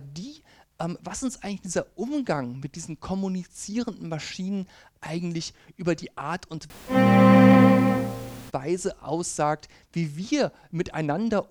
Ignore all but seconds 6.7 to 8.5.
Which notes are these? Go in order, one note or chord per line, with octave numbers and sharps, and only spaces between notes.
A#2 G3 C4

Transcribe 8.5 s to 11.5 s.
Weise aussagt, wie wir miteinander